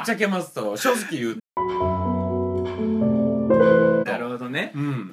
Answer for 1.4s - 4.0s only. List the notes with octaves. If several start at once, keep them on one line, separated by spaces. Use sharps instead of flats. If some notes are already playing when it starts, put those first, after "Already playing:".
F#3 B5
F#2 E5
B3
F#3
F#3
A3
C3 D5
A3
E3 C5
B4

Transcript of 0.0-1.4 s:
ぶっちゃけますと正直言うと。